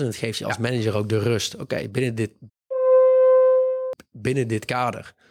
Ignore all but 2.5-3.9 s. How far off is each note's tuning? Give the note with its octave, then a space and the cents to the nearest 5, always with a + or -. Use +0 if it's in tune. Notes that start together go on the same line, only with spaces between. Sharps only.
C5 -25